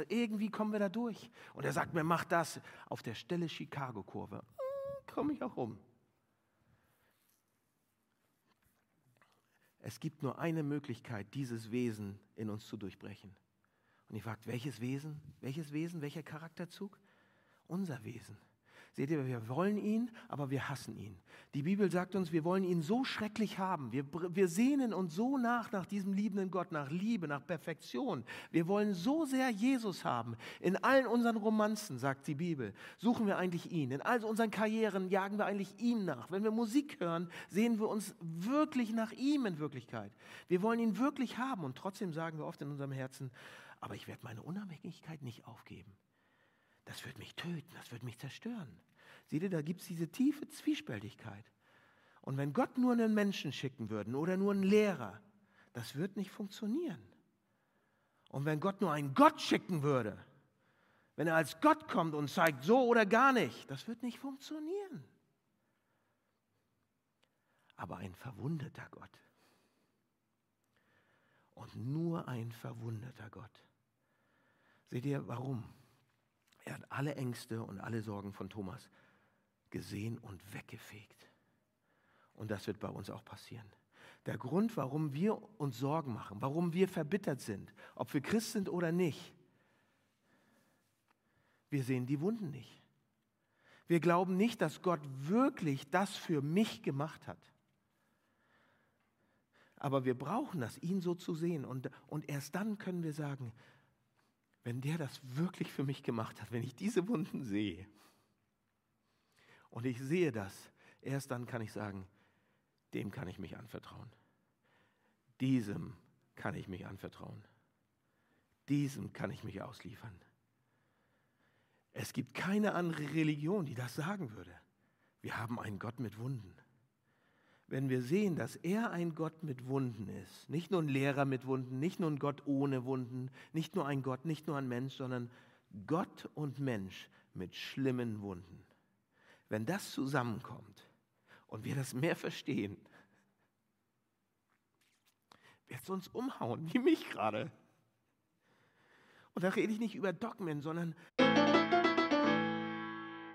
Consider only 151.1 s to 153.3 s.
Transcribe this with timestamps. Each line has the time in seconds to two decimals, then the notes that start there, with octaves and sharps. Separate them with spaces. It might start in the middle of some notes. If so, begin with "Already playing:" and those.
151.19 A2 E3 C4
151.36 D4
151.47 D4
151.54 E4
151.72 F4
151.84 E4
151.97 E4
152.11 D4
152.23 A2 E3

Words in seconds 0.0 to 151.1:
Irgendwie kommen wir da durch. Und er sagt mir, mach das auf der Stelle Chicago-Kurve. Hm, Komme ich auch um. Es gibt nur eine Möglichkeit, dieses Wesen in uns zu durchbrechen. Und ich frage, welches Wesen? Welches Wesen? Welcher Charakterzug? Unser Wesen. Seht ihr, wir wollen ihn, aber wir hassen ihn. Die Bibel sagt uns, wir wollen ihn so schrecklich haben. Wir, wir sehnen uns so nach, nach diesem liebenden Gott, nach Liebe, nach Perfektion. Wir wollen so sehr Jesus haben. In allen unseren Romanzen, sagt die Bibel, suchen wir eigentlich ihn. In all unseren Karrieren jagen wir eigentlich ihm nach. Wenn wir Musik hören, sehen wir uns wirklich nach ihm in Wirklichkeit. Wir wollen ihn wirklich haben und trotzdem sagen wir oft in unserem Herzen, aber ich werde meine Unabhängigkeit nicht aufgeben das wird mich töten, das wird mich zerstören. Seht ihr, da gibt es diese tiefe Zwiespältigkeit. Und wenn Gott nur einen Menschen schicken würde oder nur einen Lehrer, das wird nicht funktionieren. Und wenn Gott nur einen Gott schicken würde, wenn er als Gott kommt und zeigt so oder gar nicht, das wird nicht funktionieren. Aber ein verwundeter Gott. Und nur ein verwundeter Gott. Seht ihr, warum? Er hat alle Ängste und alle Sorgen von Thomas gesehen und weggefegt. Und das wird bei uns auch passieren. Der Grund, warum wir uns Sorgen machen, warum wir verbittert sind, ob wir Christ sind oder nicht, wir sehen die Wunden nicht. Wir glauben nicht, dass Gott wirklich das für mich gemacht hat. Aber wir brauchen das, ihn so zu sehen. Und, und erst dann können wir sagen, wenn der das wirklich für mich gemacht hat, wenn ich diese Wunden sehe und ich sehe das, erst dann kann ich sagen, dem kann ich mich anvertrauen. Diesem kann ich mich anvertrauen. Diesem kann ich mich ausliefern. Es gibt keine andere Religion, die das sagen würde. Wir haben einen Gott mit Wunden wenn wir sehen, dass er ein Gott mit Wunden ist, nicht nur ein Lehrer mit Wunden, nicht nur ein Gott ohne Wunden, nicht nur ein Gott, nicht nur ein Mensch, sondern Gott und Mensch mit schlimmen Wunden. Wenn das zusammenkommt und wir das mehr verstehen, wird es uns umhauen, wie mich gerade. Und da rede ich nicht über Dogmen, sondern